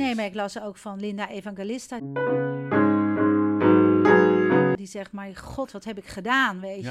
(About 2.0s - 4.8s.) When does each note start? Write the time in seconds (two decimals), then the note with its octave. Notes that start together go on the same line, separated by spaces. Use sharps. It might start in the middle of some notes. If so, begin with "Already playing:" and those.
Already playing: C#3
2.16 B4
2.27 C#3 B3
2.71 G#2 G#3 C#4 G#4
3.16 G#2 G#3 C#4
3.60 G#2 F#3 B3
4.05 G#2 F#3 B3 G#4
4.50 C#3 F#3 B3